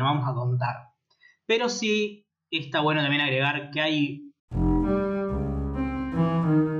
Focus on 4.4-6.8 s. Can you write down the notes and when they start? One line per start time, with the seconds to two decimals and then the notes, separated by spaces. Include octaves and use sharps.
4.53 F1
4.86 G3
5.30 C#2
5.75 C4
6.13 E3
6.47 D#3